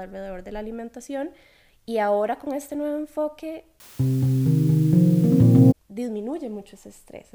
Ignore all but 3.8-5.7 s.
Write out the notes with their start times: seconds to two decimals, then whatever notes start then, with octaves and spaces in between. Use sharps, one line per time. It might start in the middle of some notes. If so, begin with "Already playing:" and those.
3.99 C3
4.22 C3
4.46 D#3
4.69 D#3
4.93 F3
5.24 A#3
5.32 C4
5.40 A#2 A#3
5.55 C3 C4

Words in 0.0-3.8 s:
Alrededor de la alimentación. Y ahora con este nuevo enfoque